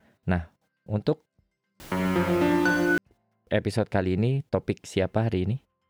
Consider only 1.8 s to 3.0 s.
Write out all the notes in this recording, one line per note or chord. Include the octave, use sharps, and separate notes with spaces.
F#2
F3
D4
F3 F#6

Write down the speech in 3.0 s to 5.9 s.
episode kali ini topik siapa hari ini?